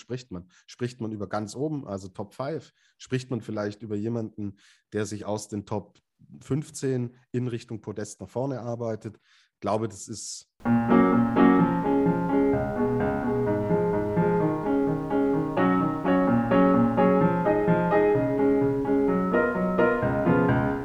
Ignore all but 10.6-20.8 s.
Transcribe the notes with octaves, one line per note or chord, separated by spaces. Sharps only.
A#2
F#3 A#3 C#4 F#4
A#2
F#3 A#3 C#4 F#4
F3
G#3 C#4
F3
G#3 C#4
C#2
B2 G#3
C#2
B2 G#3
G#2
F3 G#3
G#2
F3 G#3
D#3
G#3 C#4
D#3
G#3 C#4
D#3
F#3 C#4 F#4 C#5
D#3
F#3 C#4 F#4 C#5
A#2
F#3 C#4 G#4 C#5
A#2
F#3 C#4 G#4 C#5
F3
G#3 D#4 G#4 D#5
F3
G#3 D#4 G#4 D#5
C#3
G#3 C#4
C#3
G#3 C#4
F#3
B3 F4 A#4 D#5
F#3
B3 F4 A#4 D#5
C#2
C#3 F3 B3 F4
C#2